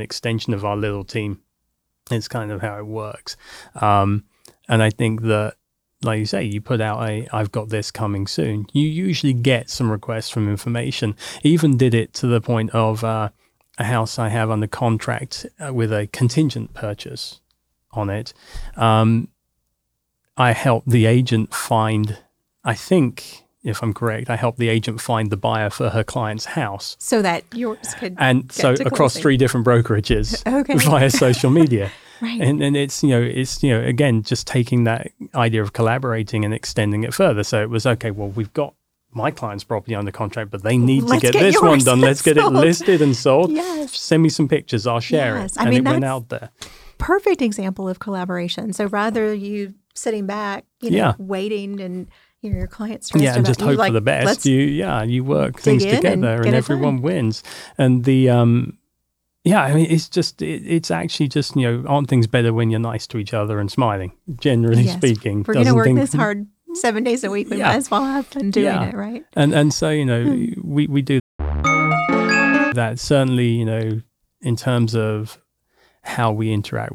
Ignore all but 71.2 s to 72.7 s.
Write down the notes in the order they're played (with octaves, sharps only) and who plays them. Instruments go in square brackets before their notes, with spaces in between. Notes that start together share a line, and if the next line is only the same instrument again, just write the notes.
[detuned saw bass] D2
[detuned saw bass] D#3 [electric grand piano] C#4 [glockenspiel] D#6 C#7
[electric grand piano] F5
[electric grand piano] F3 A3 [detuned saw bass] C#4
[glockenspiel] G#6 D#7 E7
[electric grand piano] D4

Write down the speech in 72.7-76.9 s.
that certainly you know in terms of how we interact